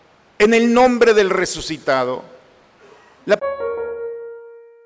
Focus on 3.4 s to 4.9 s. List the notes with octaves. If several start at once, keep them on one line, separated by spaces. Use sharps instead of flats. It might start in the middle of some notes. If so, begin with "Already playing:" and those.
C#5
A#4
A#4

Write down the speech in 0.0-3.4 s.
en el nombre del resucitado. La